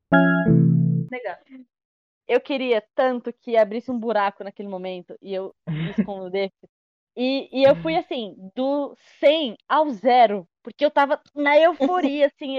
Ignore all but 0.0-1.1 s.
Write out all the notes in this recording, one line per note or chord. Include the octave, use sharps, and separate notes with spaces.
F3 C#4 E5 G#5 F6 G#6
C3 E3 A3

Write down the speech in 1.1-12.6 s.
negar. eu queria tanto que abrisse um buraco naquele momento e eu me escondesse. E, e eu fui assim, do 100 ao zero, porque eu tava na euforia, assim,